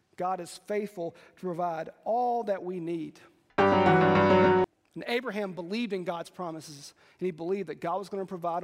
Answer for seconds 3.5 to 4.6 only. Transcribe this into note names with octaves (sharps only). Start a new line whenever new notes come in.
G2 G4
F#3
E3 F#4
G2
G2
F#3
F#3